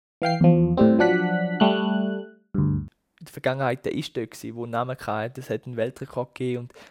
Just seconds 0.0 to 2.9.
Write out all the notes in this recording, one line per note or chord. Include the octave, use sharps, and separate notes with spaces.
E3 F5 G5 C7
E2 F3
A2 G3 C4
F3 F#3 D4 F#5 F#6 B6
G3 A3 F#6
D2 G2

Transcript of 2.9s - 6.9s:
der Vergangenheit der ist dort gewesen, der einen Namen hatte. Es hat einen Weltrekord gegeben und